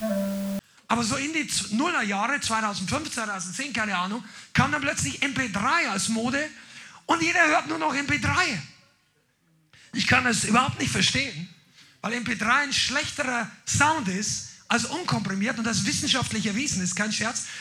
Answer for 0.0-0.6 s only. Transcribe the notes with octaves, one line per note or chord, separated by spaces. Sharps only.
A3
G3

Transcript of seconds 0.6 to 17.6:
aber so in die Nullerjahre, 2005, 2010, keine Ahnung, kam dann plötzlich MP3 als Mode und jeder hört nur noch MP3. Ich kann das überhaupt nicht verstehen, weil MP3 ein schlechterer Sound ist als unkomprimiert und das wissenschaftlich erwiesen ist, kein Scherz,